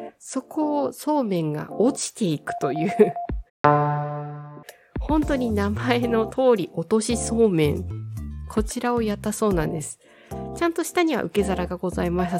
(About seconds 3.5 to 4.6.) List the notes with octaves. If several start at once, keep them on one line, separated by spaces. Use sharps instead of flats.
D3